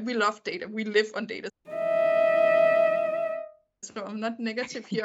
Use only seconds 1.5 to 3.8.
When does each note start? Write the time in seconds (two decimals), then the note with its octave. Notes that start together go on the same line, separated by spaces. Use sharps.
1.70 D#5 E5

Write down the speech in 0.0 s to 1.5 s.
We love data. We live on data.